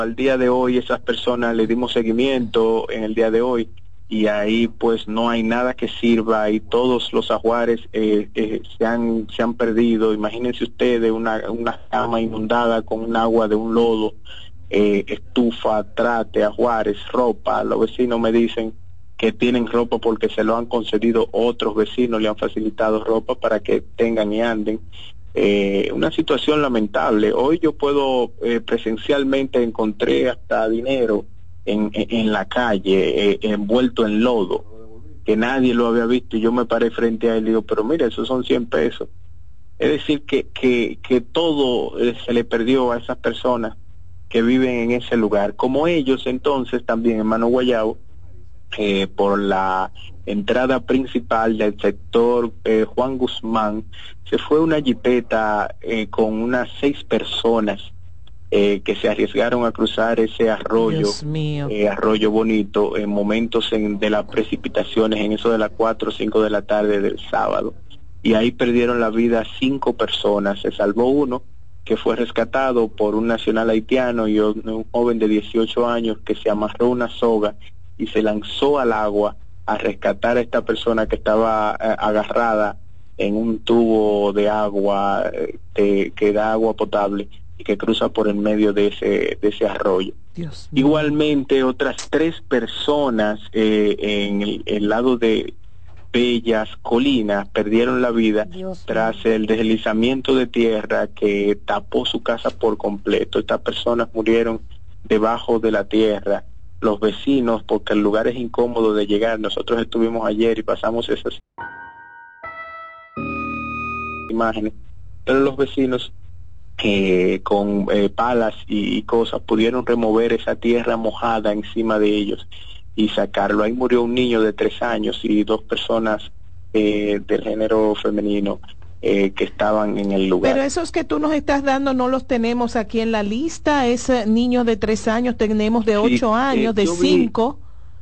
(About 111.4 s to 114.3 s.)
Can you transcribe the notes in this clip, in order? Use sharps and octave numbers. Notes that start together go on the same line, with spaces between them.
A#5 F#6 G6
E5 B6
D#2 A#2 C#4 D#6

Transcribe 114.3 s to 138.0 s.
imágenes, pero los vecinos que con eh, palas y, cosas pudieron remover esa tierra mojada encima de ellos y sacarlo. Ahí murió un niño de tres años y dos personas eh, del género femenino eh, que estaban en el lugar. Pero esos que tú nos estás dando no los tenemos aquí en la lista. Ese niño de tres años tenemos de ocho años, de cinco.